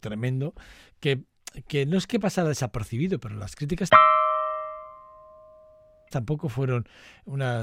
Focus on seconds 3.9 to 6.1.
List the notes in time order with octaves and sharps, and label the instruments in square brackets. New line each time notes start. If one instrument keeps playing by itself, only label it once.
[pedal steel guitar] D#5 C6 D6 E6